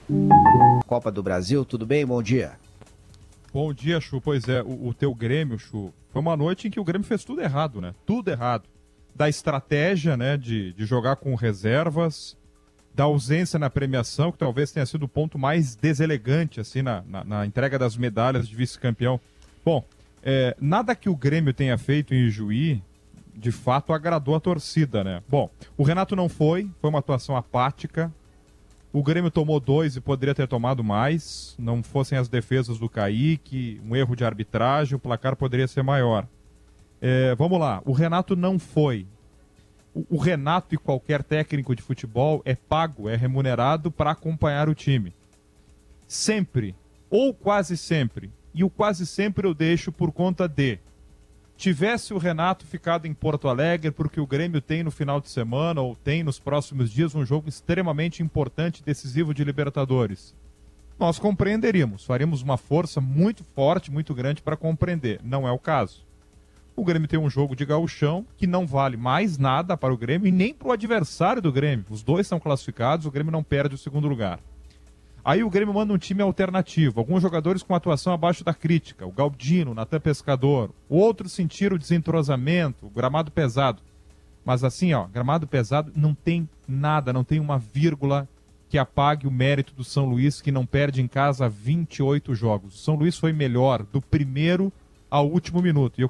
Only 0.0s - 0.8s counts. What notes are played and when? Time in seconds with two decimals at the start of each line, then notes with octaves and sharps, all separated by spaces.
0.09 D3 G3
0.31 F1 G#5
0.45 A5
0.53 B2
0.60 G#5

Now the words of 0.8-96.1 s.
Copa do Brasil. Tudo bem? Bom dia. Bom dia, Chu. Pois é, o, o teu Grêmio, Chu, foi uma noite em que o Grêmio fez tudo errado, né? Tudo errado. Da estratégia, né, de, de jogar com reservas, da ausência na premiação, que talvez tenha sido o ponto mais deselegante assim na, na, na entrega das medalhas de vice-campeão. Bom, é, nada que o Grêmio tenha feito em Juí, de fato, agradou a torcida, né? Bom, o Renato não foi, foi uma atuação apática. O Grêmio tomou dois e poderia ter tomado mais. Não fossem as defesas do Kaique, um erro de arbitragem, o placar poderia ser maior. É, vamos lá, o Renato não foi. O, Renato e qualquer técnico de futebol é pago, é remunerado para acompanhar o time. Sempre, ou quase sempre, e o quase sempre eu deixo por conta de tivesse o Renato ficado em Porto Alegre, porque o Grêmio tem no final de semana ou tem nos próximos dias um jogo extremamente importante, decisivo de Libertadores. Nós compreenderíamos, faríamos uma força muito forte, muito grande para compreender. Não é o caso. O Grêmio tem um jogo de gauchão que não vale mais nada para o Grêmio e nem para o adversário do Grêmio. Os dois são classificados, o Grêmio não perde o segundo lugar. Aí o Grêmio manda um time alternativo, alguns jogadores com atuação abaixo da crítica, o Galdino, Natan Pescador, outros sentiram o desentrosamento, o gramado pesado. Mas assim, ó, gramado pesado não tem nada, não tem uma vírgula que apague o mérito do São Luís, que não perde em casa 28 jogos. O São Luís foi melhor do primeiro ao último minuto. E eu